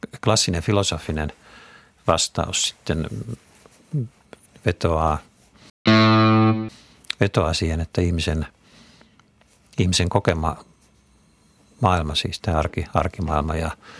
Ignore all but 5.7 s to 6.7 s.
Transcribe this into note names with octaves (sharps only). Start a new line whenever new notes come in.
A2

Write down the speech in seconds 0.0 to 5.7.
klassinen filosofinen vastaus sitten vetoaa,